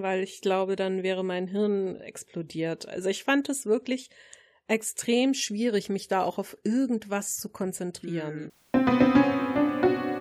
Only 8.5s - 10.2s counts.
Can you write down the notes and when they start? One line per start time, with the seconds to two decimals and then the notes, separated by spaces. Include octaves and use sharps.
8.74 C4
8.87 B3
9.00 C4
9.15 C#4
9.56 D4
9.83 F#4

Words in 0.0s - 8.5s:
weil ich glaube, dann wäre mein Hirn explodiert. Also ich fand es wirklich extrem schwierig, mich da auch auf irgendwas zu konzentrieren.